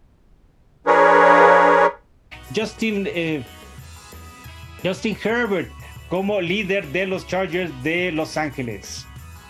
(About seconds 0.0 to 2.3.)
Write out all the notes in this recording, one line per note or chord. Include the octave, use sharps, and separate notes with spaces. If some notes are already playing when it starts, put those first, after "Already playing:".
F3 D4 G#4 A#4 B4 C#5